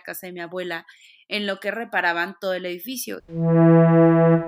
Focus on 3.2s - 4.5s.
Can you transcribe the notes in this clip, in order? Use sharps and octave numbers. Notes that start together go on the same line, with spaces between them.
E3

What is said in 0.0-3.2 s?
casa de mi abuela en lo que reparaban todo el edificio.